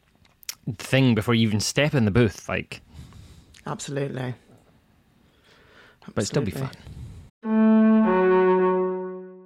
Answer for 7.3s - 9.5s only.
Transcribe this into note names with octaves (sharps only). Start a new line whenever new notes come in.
A3
F#3